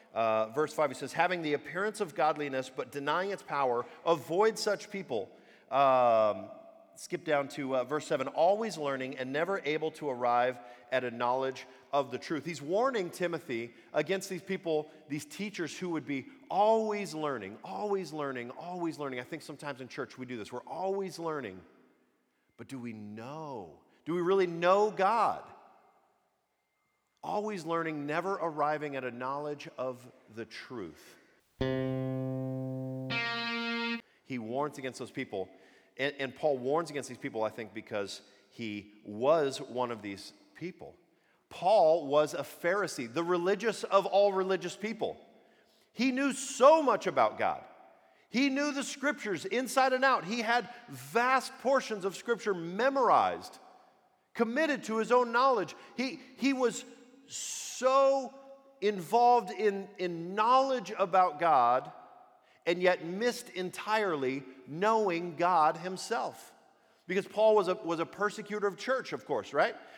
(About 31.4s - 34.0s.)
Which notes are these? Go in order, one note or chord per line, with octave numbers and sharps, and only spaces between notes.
C3
A#3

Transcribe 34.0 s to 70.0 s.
He warns against those people. And, and Paul warns against these people, I think, because he was one of these people. Paul was a Pharisee, the religious of all religious people. He knew so much about God. He knew the scriptures inside and out. He had vast portions of scripture memorized, committed to his own knowledge. He, he was so involved in, in knowledge about God and yet missed entirely knowing God himself. Because Paul was a, was a persecutor of church, of course, right?